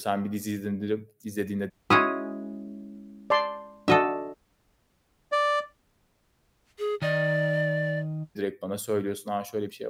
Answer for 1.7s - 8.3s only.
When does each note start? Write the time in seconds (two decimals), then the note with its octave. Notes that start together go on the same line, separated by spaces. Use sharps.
1.90 G#3 C#4 E4 F#4 D#6
3.30 D5 A5 C6
3.88 D4 F#4 A4 D#5 E5
5.32 D5
6.79 G#4
7.02 D#3 D5 D#5